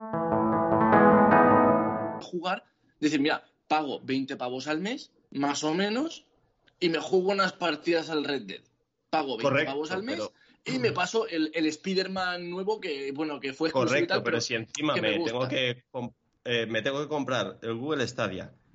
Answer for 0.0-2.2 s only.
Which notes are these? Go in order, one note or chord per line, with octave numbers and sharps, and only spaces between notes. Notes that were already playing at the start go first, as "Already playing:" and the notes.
Already playing: A3
E3
A2
E3
A2
A3
E3 G#3 B3
A2
E3 B3 D#4
A2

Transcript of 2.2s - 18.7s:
jugar, decir, mira, pago 20 pavos al mes, más o menos, y me juego unas partidas al Red Dead. Pago 20 pavos al mes y me paso el, el Spider-Man nuevo que, bueno, que fue Correcto, pero, si encima me, tengo que, eh, me tengo que comprar el Google Stadia,